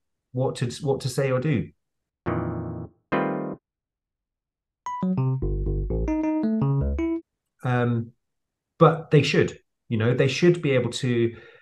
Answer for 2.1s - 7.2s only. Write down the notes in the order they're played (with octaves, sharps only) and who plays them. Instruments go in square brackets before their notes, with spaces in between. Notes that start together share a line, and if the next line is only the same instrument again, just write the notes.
[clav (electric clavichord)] F2 A#2 D#3 E3
D#3 G3 A3 C4 F4 B4
[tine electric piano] B5
F#3
C3
G1
G1
A1
D#4
D#4
A3
C#3
C#2
E4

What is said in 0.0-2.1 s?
what to what to say or do.